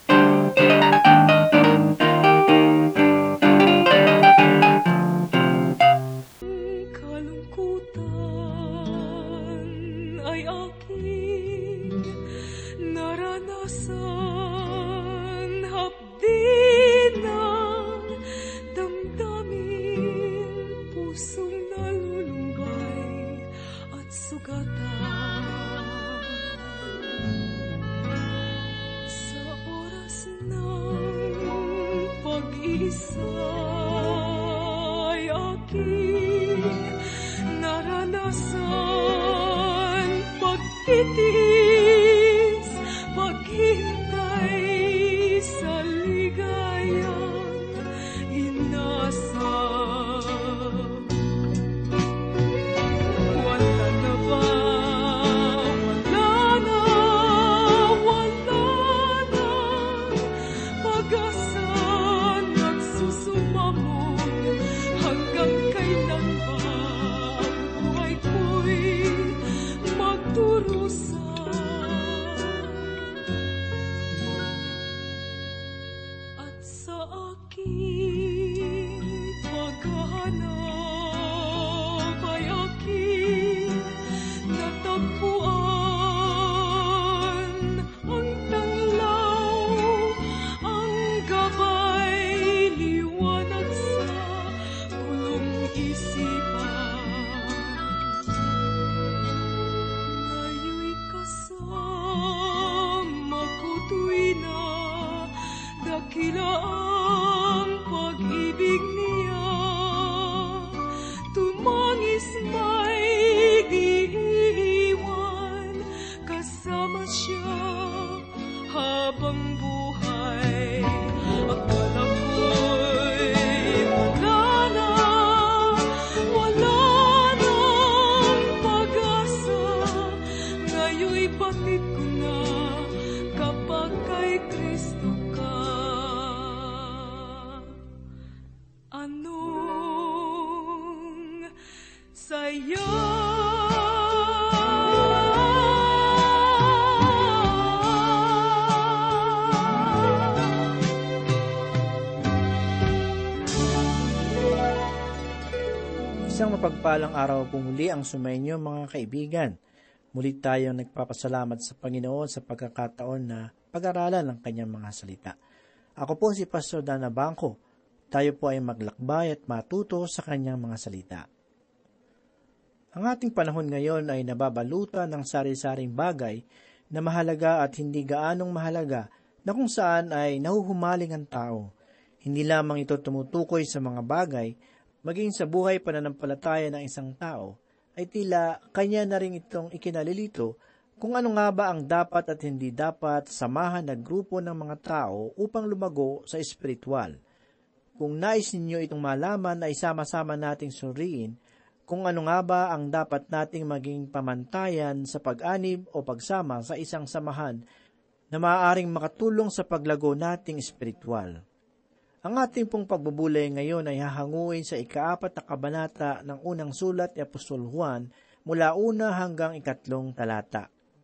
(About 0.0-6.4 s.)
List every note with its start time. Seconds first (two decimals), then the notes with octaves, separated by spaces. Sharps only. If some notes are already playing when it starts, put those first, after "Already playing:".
0.09 D2 D3 G3 D4 C5
0.57 D2 D3 G3 D4 C5
0.70 D#5
0.82 A#5
0.92 G#5
1.05 G#2 D#3 A#3 D4 G5
1.29 D#5
1.52 G#2 D#3 A#3 D4 D5
1.64 A#4
2.00 D#2 D#3 A#3 D#4 F4
2.24 G4
2.48 D#2 D#3 A#3 D#4
2.95 G2 D3 G3 D4
3.42 G2 D3 G3 D4 F4
3.60 G4
3.67 F4
3.86 C5
3.90 D#2 D3 G3 D5
4.07 D#5
4.23 G5
4.38 D#2 D3 G3 G#5
4.62 G#5
4.86 D2 C3 F3
5.33 D2 C3 F3
5.80 C3 F5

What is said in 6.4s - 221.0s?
kalungkutan ay aking Tumangis may mapagpalang araw po muli ang sumainyo mga kaibigan. Muli tayong nagpapasalamat sa Panginoon sa pagkakataon na pag-aralan ang kanyang mga salita. Ako po si Pastor Dana Bangko. Tayo po ay maglakbay at matuto sa kanyang mga salita. Ang ating panahon ngayon ay nababalutan ng sari-saring bagay na mahalaga at hindi gaanong mahalaga na kung saan ay nahuhumaling ang tao. Hindi lamang ito tumutukoy sa mga bagay, maging sa buhay pananampalataya ng isang tao, ay tila kanya na rin itong ikinalilito kung ano nga ba ang dapat at hindi dapat samahan na grupo ng mga tao upang lumago sa espiritual. Kung nais ninyo itong malaman ay sama-sama nating suriin kung ano nga ba ang dapat nating maging pamantayan sa pag-anib o pagsama sa isang samahan na maaaring makatulong sa paglago nating espiritual. Ang ating pong pagbubulay ngayon ay hahanguin sa ikaapat na kabanata ng unang sulat ni Apostol Juan mula una hanggang ikatlong talata.